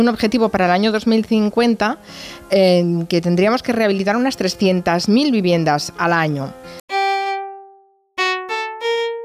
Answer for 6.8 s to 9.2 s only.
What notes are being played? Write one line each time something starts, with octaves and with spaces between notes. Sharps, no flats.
G4
F#4
A4
A#4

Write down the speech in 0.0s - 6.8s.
un objetivo para el año 2050 en que tendríamos que rehabilitar unas 300.000 viviendas al año.